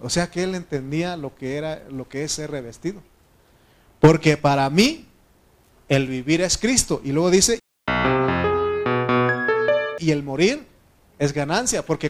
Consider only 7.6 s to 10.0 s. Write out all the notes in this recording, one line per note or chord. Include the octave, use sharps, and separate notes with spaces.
B1
C3
F2
G#4
B2
B2
G#6
A4
D5